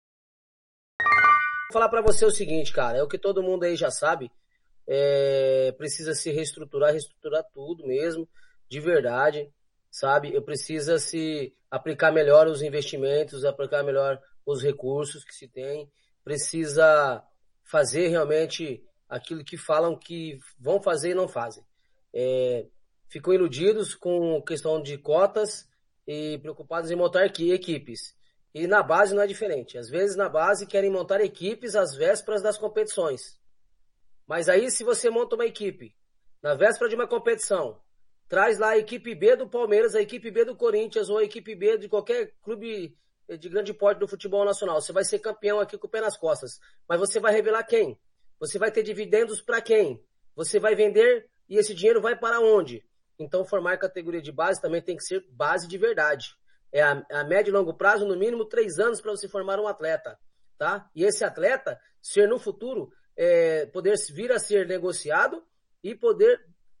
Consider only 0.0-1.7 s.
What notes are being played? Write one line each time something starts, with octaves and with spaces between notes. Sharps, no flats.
A#6
D6
C7
F#6
D6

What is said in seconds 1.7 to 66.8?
falar para você o seguinte, cara, é o que todo mundo aí já sabe. É, precisa se reestruturar, reestruturar tudo mesmo, de verdade, sabe? Eu precisa se aplicar melhor os investimentos, aplicar melhor os recursos que se tem. Precisa fazer realmente aquilo que falam que vão fazer e não fazem. É, ficam iludidos com questão de cotas e preocupados em montar equipes. E na base não é diferente. Às vezes na base querem montar equipes às vésperas das competições. Mas aí se você monta uma equipe na véspera de uma competição, traz lá a equipe B do Palmeiras, a equipe B do Corinthians ou a equipe B de qualquer clube de grande porte do futebol nacional. Você vai ser campeão aqui com o pé nas costas. Mas você vai revelar quem? Você vai ter dividendos para quem? Você vai vender e esse dinheiro vai para onde? Então formar categoria de base também tem que ser base de verdade. É a, a médio e longo prazo, no mínimo três anos para você formar um atleta, tá? E esse atleta ser no futuro, é, poder vir a ser negociado e poder